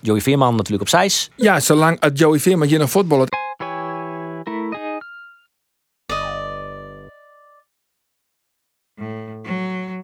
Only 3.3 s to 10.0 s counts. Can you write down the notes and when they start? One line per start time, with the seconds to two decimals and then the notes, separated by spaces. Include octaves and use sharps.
3.33 C5 G#5
3.60 E3 E4 G4 C#5 G#5
4.47 A3 E4 A#4
4.72 D#4 G#4 D#5
5.01 F6
6.09 G1 D5 D#5
8.98 A2
9.44 F#3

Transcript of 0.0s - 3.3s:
Joey Veerman natuurlijk op zijs. Ja, zolang het Joey Veerman hier nog voetballt.